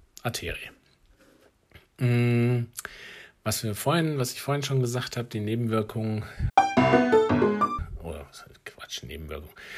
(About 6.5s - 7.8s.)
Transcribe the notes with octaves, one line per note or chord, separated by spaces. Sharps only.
G5
C2
B3
A4
G1
G#3
D6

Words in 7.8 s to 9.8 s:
oder Quatsch, Nebenwirkungen.